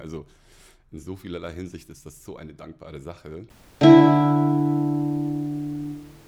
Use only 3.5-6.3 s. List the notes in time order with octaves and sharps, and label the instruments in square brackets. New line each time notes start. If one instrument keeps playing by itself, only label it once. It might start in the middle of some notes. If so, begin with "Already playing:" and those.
[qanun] D3 E4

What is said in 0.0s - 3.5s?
Also in so vielerlei Hinsicht ist das so eine dankbare Sache.